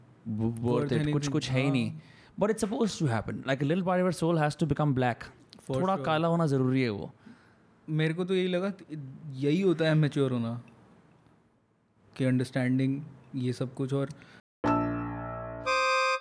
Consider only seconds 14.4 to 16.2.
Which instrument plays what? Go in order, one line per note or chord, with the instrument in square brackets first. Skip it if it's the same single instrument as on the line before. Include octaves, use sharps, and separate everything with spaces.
[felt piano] A#1 A5 E6
[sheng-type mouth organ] C5 D6 D#6